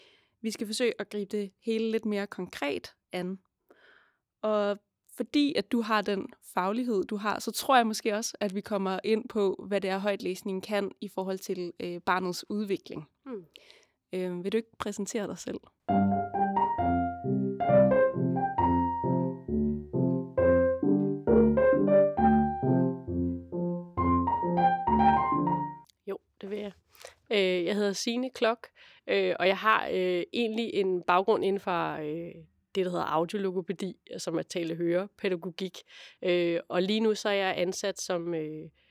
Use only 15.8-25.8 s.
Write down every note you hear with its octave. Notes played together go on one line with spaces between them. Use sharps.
G2 F5
F5
G3 G5
A#5
F2 F5
C3 G3
F5
C2 D5
C5
C3 F3
G5
F2 A#5
C3 F3
D2
C3 F3
F2 C5
D3 G3
D2 A#4
C5
D3 G3
D5
D2 G5
C3 F3
F2
F3
F2 C6
A#5
F3
G5
D2 A#5
G5
A#5
C6
D3 F3
A#5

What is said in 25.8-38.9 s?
Jo, det vil jeg. Øh, jeg hedder Signe Klok, øh, og jeg har øh, egentlig en baggrund inden for øh, det, der hedder audiologopædi, som er tale-høre pædagogik. Øh, og lige nu så er jeg ansat som øh,